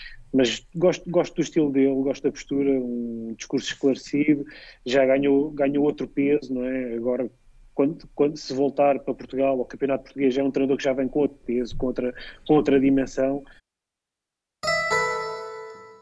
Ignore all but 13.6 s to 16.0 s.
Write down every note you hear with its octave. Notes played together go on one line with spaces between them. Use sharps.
D#5 E5
A4 B4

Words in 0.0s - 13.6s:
Mas gosto, gosto do estilo dele, gosto da postura, um discurso esclarecido, já ganhou, ganhou outro peso, não é? Agora quando, quando, se voltar para Portugal, o Campeonato Português é um treinador que já vem com outro peso, com outra, com outra dimensão,